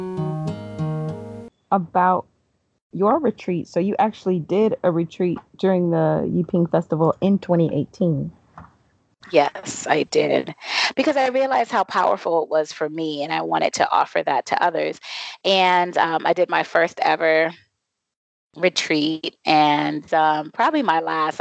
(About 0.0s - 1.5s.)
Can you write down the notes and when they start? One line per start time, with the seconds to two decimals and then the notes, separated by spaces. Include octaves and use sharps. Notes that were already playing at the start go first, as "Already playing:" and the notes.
Already playing: F#3
0.17 D#3
0.47 G#2 A#3
0.79 D#3
1.09 G#2